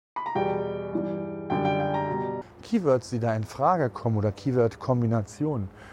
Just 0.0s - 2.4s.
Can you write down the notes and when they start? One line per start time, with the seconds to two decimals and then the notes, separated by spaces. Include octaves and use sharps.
0.16 B5
0.26 A#5
0.35 E2 B2 G3 G5
0.93 G2 E3 G3
1.50 F#2 D3 G3 G5
1.65 G5
1.80 G5
1.94 A#5
2.08 B2 G3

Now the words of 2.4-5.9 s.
Keywords, die da in Frage kommen oder Keyword-Kombinationen,